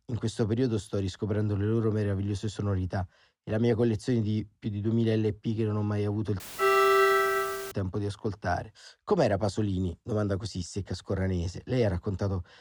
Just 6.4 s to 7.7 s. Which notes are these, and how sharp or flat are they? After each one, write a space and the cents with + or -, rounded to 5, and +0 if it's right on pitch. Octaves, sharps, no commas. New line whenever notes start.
G4 -5 E5 +0